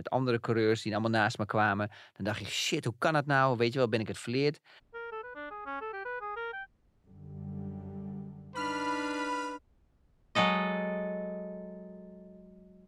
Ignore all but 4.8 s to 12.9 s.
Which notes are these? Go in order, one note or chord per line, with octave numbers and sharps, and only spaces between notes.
A#4
A4
B4
D4
G#4
C#4
A4
G4
B4
G#4
A#4
G5
F#2 D3 G3
D4 D#4 B4 B5 F6
F#3 G#3 A4 D#5